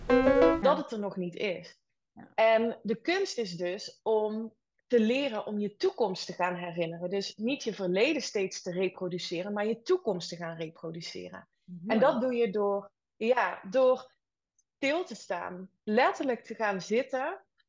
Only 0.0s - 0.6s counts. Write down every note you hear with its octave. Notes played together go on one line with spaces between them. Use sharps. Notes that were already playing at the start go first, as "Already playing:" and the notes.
C4 B4
C#4 C5
B4
E4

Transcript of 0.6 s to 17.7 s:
dat het er nog niet is. Ja. En de kunst is dus om te leren om je toekomst te gaan herinneren. Dus niet je verleden steeds te reproduceren, maar je toekomst te gaan reproduceren. En Mooi. dat doe je door, ja, door stil te staan, letterlijk te gaan zitten